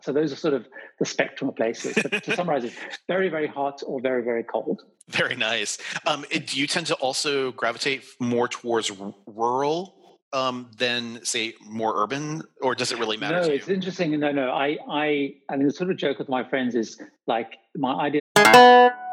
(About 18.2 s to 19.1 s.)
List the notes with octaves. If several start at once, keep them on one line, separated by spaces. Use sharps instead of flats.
G#3
A2
B3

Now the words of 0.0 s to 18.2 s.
So those are sort of the spectrum of places. But to summarize it, very, very hot or very, very cold. Very nice. Um, do you tend to also gravitate more towards rural um, than say more urban, or does it really matter? No, it's interesting. No, no. I, I, I mean, the sort of joke with my friends is like my idea